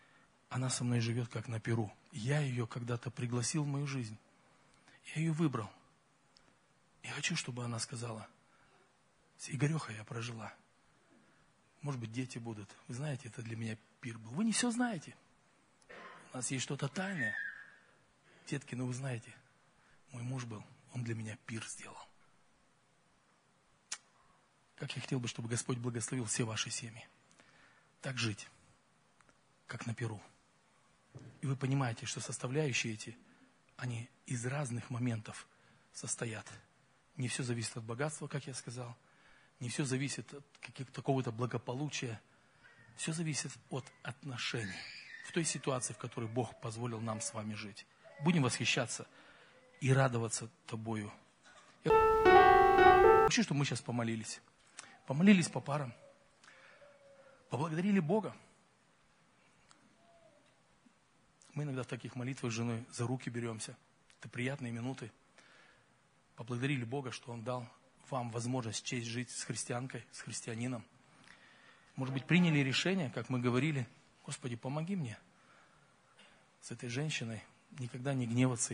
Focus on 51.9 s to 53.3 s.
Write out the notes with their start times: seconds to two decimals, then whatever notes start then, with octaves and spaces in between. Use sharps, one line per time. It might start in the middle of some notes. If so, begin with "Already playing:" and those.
Already playing: A4
52.25 F#4
52.35 G4
52.78 F#4
52.86 G4
53.04 A4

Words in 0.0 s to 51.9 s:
Она со мной живет как на перу. Я ее когда-то пригласил в мою жизнь. Я ее выбрал. Я хочу, чтобы она сказала, с Игореха я прожила. Может быть, дети будут. Вы знаете, это для меня пир был. Вы не все знаете. У нас есть что-то тайное. Детки, ну вы знаете, мой муж был, он для меня пир сделал. Как я хотел бы, чтобы Господь благословил все ваши семьи. Так жить, как на Перу. И вы понимаете, что составляющие эти, они из разных моментов состоят. Не все зависит от богатства, как я сказал. Не все зависит от какого-то благополучия. Все зависит от отношений. В той ситуации, в которой Бог позволил нам с вами жить. Будем восхищаться и радоваться тобою. Я